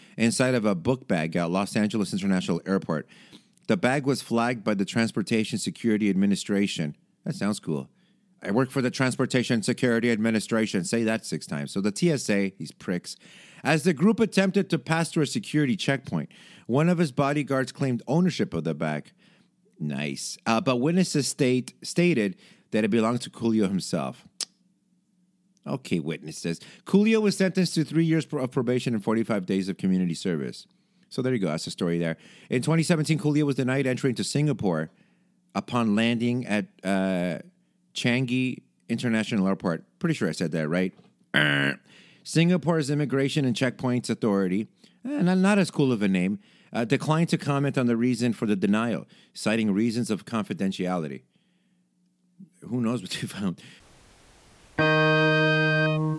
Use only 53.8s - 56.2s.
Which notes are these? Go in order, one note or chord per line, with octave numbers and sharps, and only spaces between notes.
D#3 D#5 G6